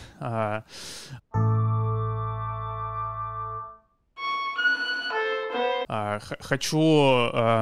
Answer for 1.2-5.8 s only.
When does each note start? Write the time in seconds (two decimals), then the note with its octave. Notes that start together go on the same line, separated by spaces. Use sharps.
1.34 A1 A3 A4 D6
4.18 C#6
4.57 F#6
5.13 A4 C5
5.51 B3 C5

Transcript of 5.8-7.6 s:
хочу